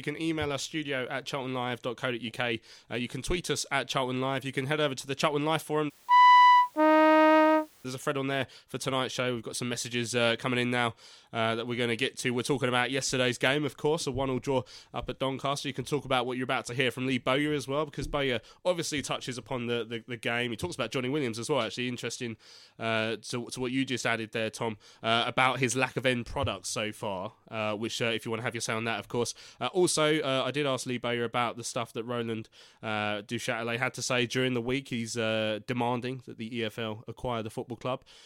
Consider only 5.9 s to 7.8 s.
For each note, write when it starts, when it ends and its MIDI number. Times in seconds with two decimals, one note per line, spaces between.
6.11 6.62 83
6.78 7.59 63